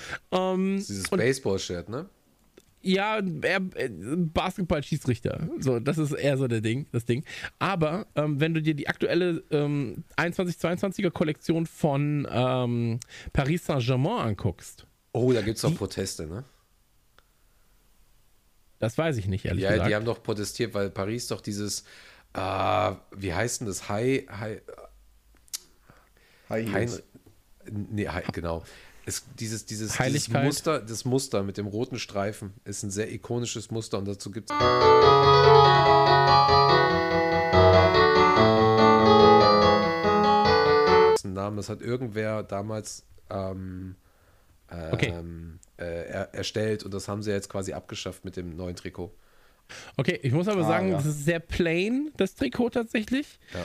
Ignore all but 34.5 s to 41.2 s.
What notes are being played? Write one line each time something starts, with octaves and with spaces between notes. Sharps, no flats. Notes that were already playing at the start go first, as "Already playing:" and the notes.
Already playing: D4
B2 C#5
D4 A4
C#3 G#4
C#3 G#4
B4
C#3 A4
G#4
C#4 F#4
E4
C#3 E4
C#3 F#4
C#4 D5
C#3 D5
E3 F#4
E3
E3
E3
F#2 E4
F#3 E4
D3 F#4
F#3 D4
A2 E4
A2
A2 D4
A2
G#4
E3 G#4
G#2 D5
E3 C#5
E3
G#3
C#4
D3 B4
D3
F#3 A4